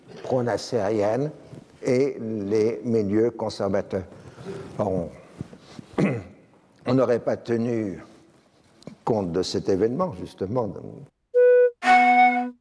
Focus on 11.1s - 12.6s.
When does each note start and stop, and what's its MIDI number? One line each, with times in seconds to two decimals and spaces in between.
11.34 11.65 71
11.83 12.47 59
11.83 12.35 78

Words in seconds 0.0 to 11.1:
pro-nassérienne et les milieux conservateurs. on n'aurait pas tenu compte de cet événement, justement,